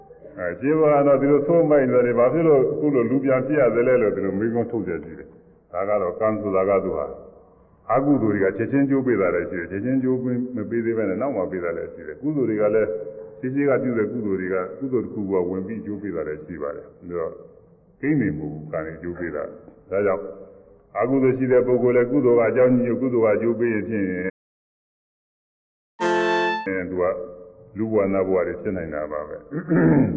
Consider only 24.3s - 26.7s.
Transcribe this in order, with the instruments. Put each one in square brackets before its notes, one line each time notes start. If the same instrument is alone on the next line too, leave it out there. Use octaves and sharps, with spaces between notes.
[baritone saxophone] F3 [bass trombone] A3 [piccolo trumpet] A5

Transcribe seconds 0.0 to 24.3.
အဲရှင်းဘောကတော့ဒီလိုသို့မိုက်နေတယ်ဘာဖြစ်လို့အခုလိုလူပြန်ပြရသလဲလို့ဒီလိုမိကုံးထုတ်ကြရှိတယ်ဒါကတော့ကံဆိုတာကသူဟာအကုသိုလ်တွေကချက်ချင်းကျိုးပေးတာလည်းရှိတယ်ချက်ချင်းကျိုးမပေးသေးဘဲနဲ့နောက်မှပေးတာလည်းရှိတယ်ကုသိုလ်တွေကလည်းရှိရှိကပြုတဲ့ကုသိုလ်တွေကကုသိုလ်တစ်ခုကဝင်ပြီးကျိုးပေးတာလည်းရှိပါတယ်ဒါတော့ကိန်းနေမှုကံနေကျိုးပေးတာဒါကြောင့်အကုသိုလ်ရှိတဲ့ပုဂ္ဂိုလ်လည်းကုသိုလ်ကအကြောင်းကြီးကုသိုလ်ကကျိုးပေးရင်ဖြင့်